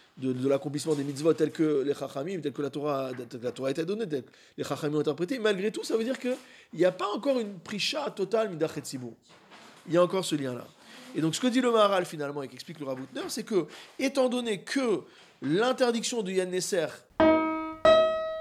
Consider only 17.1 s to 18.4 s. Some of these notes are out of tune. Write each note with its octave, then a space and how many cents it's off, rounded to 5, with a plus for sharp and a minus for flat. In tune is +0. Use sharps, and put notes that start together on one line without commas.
D#4 +35
D#5 +45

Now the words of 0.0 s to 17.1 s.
de, l'accomplissement des mitzvot tels que les chachamim, tels que la Torah, la Torah a été donnée, les chachamim ont interprété, malgré tout, ça veut dire qu'il n'y a pas encore une prisha totale midachet. Il y a encore ce lien-là. Et donc ce que dit le Maharal finalement et qu'explique le Raboutner, c'est que, étant donné que l'interdiction du Yann Nesser